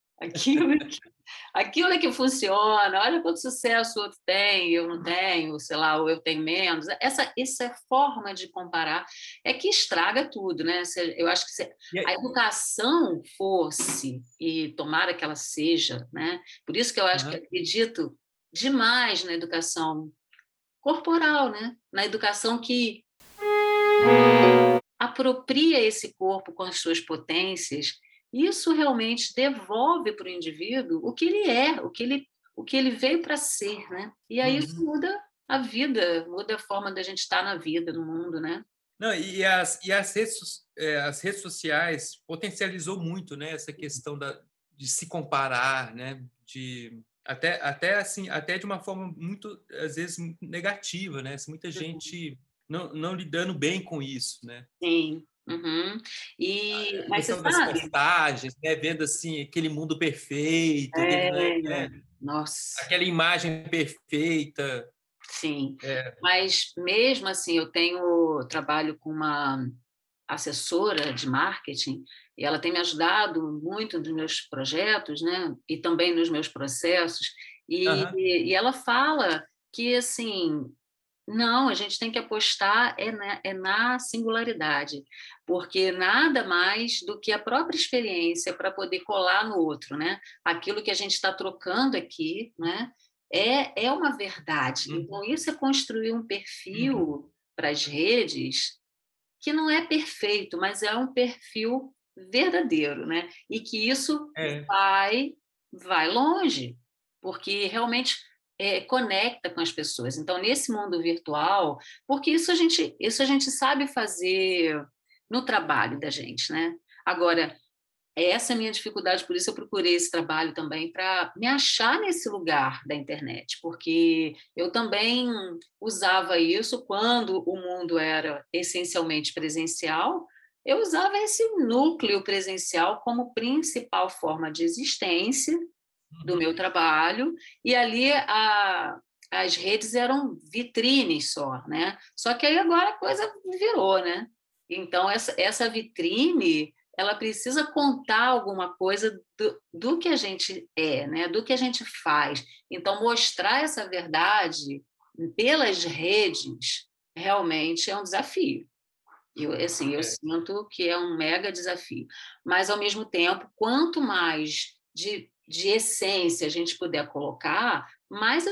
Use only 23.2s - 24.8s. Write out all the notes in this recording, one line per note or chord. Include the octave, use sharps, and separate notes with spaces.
G#4
B2 A#3 B3
F#4 C#5 F5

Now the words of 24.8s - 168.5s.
apropria esse corpo com as suas potências isso realmente devolve para o indivíduo o que ele é, o que ele, o que ele veio para ser, né? E aí uhum. isso muda a vida, muda a forma da gente estar na vida, no mundo, né? Não, e as, e as, redes, é, as redes sociais potencializou muito, né? Essa questão da, de se comparar, né? De até, até assim, até de uma forma muito às vezes negativa, né? Muita uhum. gente não, não lidando bem com isso, né? Sim. Uhum. E, a mas você sabe... postagens, né? vendo assim aquele mundo perfeito, é, né? né? Nossa. aquela imagem perfeita. Sim, é. mas mesmo assim eu tenho trabalho com uma assessora de marketing e ela tem me ajudado muito nos meus projetos, né? E também nos meus processos. E, uhum. e ela fala que assim não, a gente tem que apostar é na, é na singularidade, porque nada mais do que a própria experiência para poder colar no outro, né? Aquilo que a gente está trocando aqui, né? É, é uma verdade. Uhum. Então, isso é construir um perfil uhum. para as redes que não é perfeito, mas é um perfil verdadeiro, né? E que isso é. vai, vai longe, porque realmente é, conecta com as pessoas. Então, nesse mundo virtual, porque isso a gente, isso a gente sabe fazer no trabalho da gente, né? Agora, essa é a minha dificuldade, por isso eu procurei esse trabalho também para me achar nesse lugar da internet, porque eu também usava isso quando o mundo era essencialmente presencial, eu usava esse núcleo presencial como principal forma de existência do meu trabalho, e ali a, as redes eram vitrines só, né? Só que aí agora a coisa virou, né? Então, essa, essa vitrine ela precisa contar alguma coisa do, do que a gente é, né? do que a gente faz. Então, mostrar essa verdade pelas redes realmente é um desafio. Eu, assim, eu é. sinto que é um mega desafio. Mas, ao mesmo tempo, quanto mais de, de essência a gente puder colocar, mais a